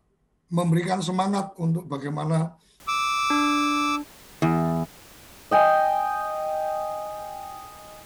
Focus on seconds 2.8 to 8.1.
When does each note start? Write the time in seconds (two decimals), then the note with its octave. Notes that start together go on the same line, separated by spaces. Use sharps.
2.88 D6 E6
3.30 D4
4.42 E2
5.51 D#5 G5 G#5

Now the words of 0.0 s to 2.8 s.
memberikan semangat untuk bagaimana